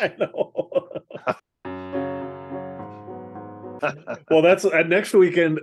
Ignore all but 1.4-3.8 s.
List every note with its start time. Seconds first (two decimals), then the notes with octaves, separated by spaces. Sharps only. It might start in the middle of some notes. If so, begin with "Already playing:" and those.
1.65 F#2
1.93 C#3 F#3 C#4
2.21 F#2
2.50 C#3 F#3 C#4
2.79 G#2
3.07 F#3 B3
3.35 G#2
3.63 F#3 B3